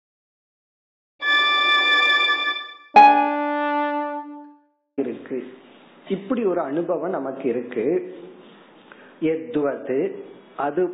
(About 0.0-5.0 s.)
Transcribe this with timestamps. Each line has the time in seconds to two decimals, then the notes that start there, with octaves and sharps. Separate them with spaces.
1.24 D6 A6
2.96 D4 G#5